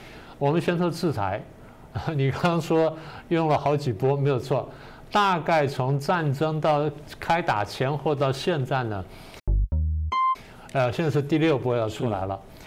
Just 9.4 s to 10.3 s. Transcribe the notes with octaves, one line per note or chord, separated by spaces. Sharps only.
G1
D#2
C6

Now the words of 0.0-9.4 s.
我们先说制裁，你刚刚说用了好几波，没有错。大概从战争到开打前后到现在呢，